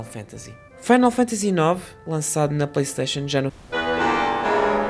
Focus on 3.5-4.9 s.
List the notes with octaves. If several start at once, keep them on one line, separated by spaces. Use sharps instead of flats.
E2 B4
E2 A#2 D3 G3 F4 A4
G2 A#2 C#3 E3 G#3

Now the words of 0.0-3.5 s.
Fantasy. Final Fantasy IX, lançado na PlayStation já no